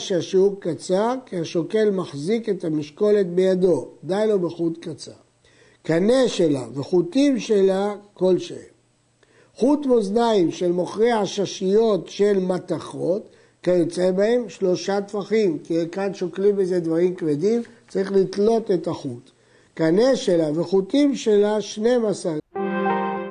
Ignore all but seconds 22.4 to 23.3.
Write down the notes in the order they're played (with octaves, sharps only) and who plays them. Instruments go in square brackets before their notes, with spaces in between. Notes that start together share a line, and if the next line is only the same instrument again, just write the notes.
[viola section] F3 G3 C5 [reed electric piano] G4
[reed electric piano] A#4 G5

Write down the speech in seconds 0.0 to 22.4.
שהשיעור קצר, כי השוקל מחזיק את המשקולת בידו, די לו בחוט קצר. קנה שלה וחוטים שלה כלשהם. חוט מאזניים של מוכרי עששיות של מתכות, כיוצא בהם שלושה טפחים, כי כאן שוקלים בזה דברים כבדים, צריך לתלות את החוט. קנה שלה וחוטים שלה 12